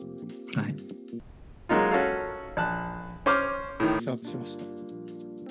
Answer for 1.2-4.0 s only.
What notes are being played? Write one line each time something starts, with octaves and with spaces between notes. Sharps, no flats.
F#3 G#3 A#3 D#4 F4
C#4 F#4 A4 F5
A#1 A5 F#6
C#4 C5 D6 F6
A2 D#3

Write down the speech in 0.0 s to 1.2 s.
はい。